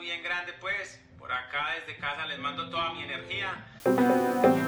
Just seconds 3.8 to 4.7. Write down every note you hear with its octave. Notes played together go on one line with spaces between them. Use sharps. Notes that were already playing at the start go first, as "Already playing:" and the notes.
B2 G3 C4
B3
C4
A2 E3 G3 C4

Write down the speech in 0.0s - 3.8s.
bien grande pues, por acá desde casa les mando toda mi energía